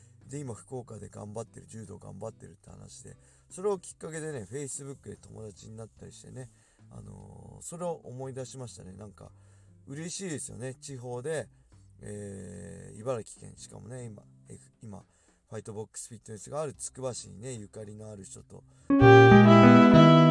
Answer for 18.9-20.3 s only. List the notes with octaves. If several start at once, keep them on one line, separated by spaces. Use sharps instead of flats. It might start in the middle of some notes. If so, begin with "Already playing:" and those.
Already playing: C#4
A#2 G4
G#3
E4
B3
D#3 E4